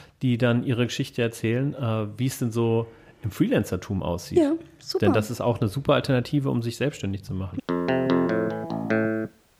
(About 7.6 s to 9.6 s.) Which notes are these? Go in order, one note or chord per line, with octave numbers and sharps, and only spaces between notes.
F2
C3
F2
A2
E3
A1
A2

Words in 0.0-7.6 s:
die dann ihre Geschichte erzählen, äh, wie es denn so im Freelancertum aussieht. Ja, super. Denn das ist auch eine super Alternative, um sich selbstständig zu machen.